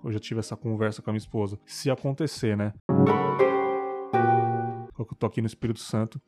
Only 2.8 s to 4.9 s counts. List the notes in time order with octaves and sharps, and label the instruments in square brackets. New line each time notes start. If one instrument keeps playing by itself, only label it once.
[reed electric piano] G#2 C#3 F#3
[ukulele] A4 A#4 B5 [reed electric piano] F#5 C#6
[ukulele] C#4 G4 C5
[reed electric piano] A#2 G4 [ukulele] F#4 B4 G5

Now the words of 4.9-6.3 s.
Eu tô aqui no Espírito Santo.